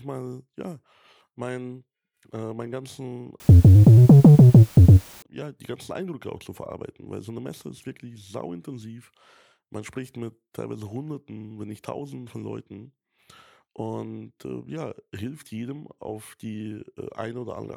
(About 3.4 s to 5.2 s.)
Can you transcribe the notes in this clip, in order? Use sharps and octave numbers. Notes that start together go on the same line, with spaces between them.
F2
F#2
G#2
A2
B2
C#3
D3
B2
A2
F2
F#2